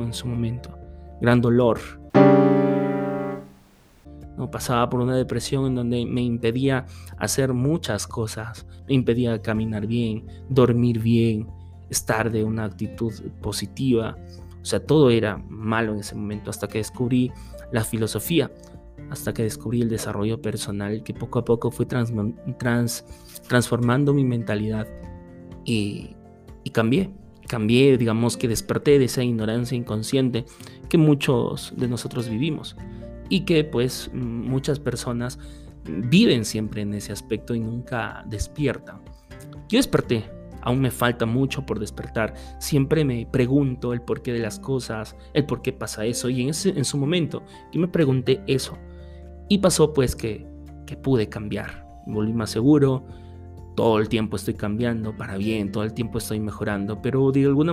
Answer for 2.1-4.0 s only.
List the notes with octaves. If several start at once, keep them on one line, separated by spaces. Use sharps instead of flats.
C#3 G3 D4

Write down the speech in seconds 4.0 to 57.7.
¿no? Pasaba por una depresión en donde me impedía hacer muchas cosas, me impedía caminar bien, dormir bien, estar de una actitud positiva. O sea, todo era malo en ese momento hasta que descubrí la filosofía, hasta que descubrí el desarrollo personal que poco a poco fue transformando mi mentalidad y, y cambié. Cambié, digamos que desperté de esa ignorancia inconsciente que muchos de nosotros vivimos y que pues muchas personas viven siempre en ese aspecto y nunca despiertan. Yo desperté aún me falta mucho por despertar. Siempre me pregunto el porqué de las cosas, el por qué pasa eso. Y en, ese, en su momento yo me pregunté eso. Y pasó pues que, que pude cambiar. volví más seguro, todo el tiempo estoy cambiando para bien, todo el tiempo estoy mejorando, pero de alguna